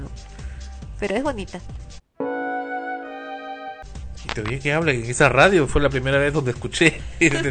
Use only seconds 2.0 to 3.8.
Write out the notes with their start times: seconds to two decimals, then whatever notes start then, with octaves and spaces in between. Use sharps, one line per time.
2.20 C#4 E4 A4 B4 F#5
3.06 D#5 G5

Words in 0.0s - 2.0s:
¿no? Pero es bonita.